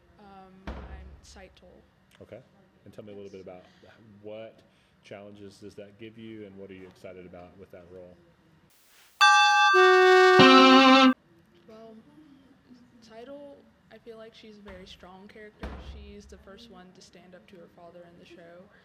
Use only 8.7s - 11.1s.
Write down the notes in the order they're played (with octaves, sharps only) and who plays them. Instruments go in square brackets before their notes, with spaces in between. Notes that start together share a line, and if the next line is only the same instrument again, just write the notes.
[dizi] G#5 [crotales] D6 G6
[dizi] F#4
[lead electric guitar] C4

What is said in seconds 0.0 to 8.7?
Um, I'm Tzeitel. Okay, and tell me a little bit about what challenges does that give you, and what are you excited about with that role?